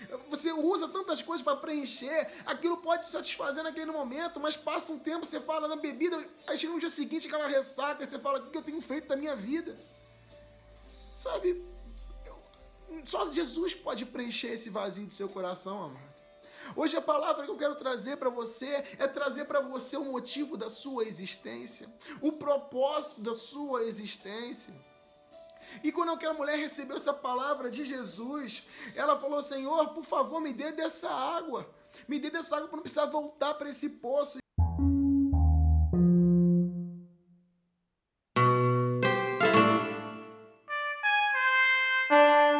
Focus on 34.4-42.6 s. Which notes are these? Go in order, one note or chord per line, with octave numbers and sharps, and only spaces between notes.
E2
C#4
D#2
F3
B2
G4 C5
E4 A4 F5
A2 D4
D5
G#5
C5
D4